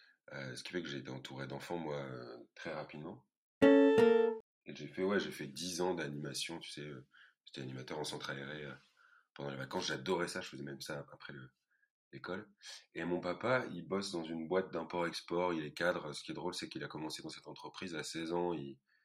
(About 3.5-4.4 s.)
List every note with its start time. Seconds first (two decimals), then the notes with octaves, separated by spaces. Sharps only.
3.62 C#4 A4
3.98 A#3 A#4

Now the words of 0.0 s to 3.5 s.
euh, ce qui fait que j'ai été entouré d'enfants moi euh, très rapidement.